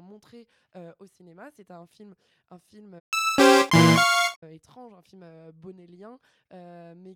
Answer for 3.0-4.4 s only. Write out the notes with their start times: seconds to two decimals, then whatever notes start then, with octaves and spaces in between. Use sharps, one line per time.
3.13 E6
3.38 C#4 G4 C5
3.71 A#2 E3 C6
3.96 F5 C#6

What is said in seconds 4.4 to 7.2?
étrange, un film bonélien, mais